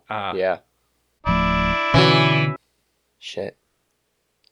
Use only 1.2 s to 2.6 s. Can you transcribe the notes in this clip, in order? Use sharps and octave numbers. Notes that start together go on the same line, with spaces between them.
D1 F3 A3 D4 E4
B2 D3 E3 C#4 F#4